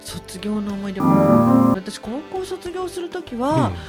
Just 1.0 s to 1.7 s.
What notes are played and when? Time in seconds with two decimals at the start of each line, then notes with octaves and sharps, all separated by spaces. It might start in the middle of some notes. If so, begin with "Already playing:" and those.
Already playing: F2 D#3 A#3 D6
1.10 G3
1.28 A#2
1.47 C4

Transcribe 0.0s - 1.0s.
卒業の思い出。